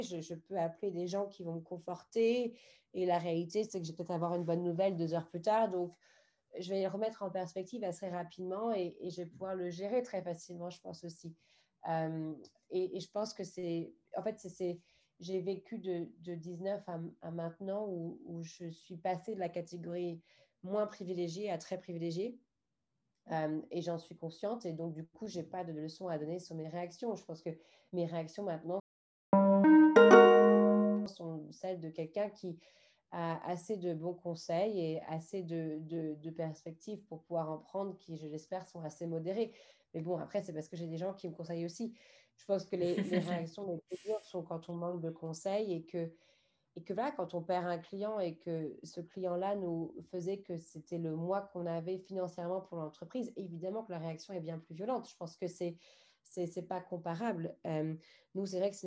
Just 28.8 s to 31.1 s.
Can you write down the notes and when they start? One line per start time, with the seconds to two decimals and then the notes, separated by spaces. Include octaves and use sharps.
29.33 G3
29.64 D#4
29.96 G#3 A#4
30.11 F#4 A#4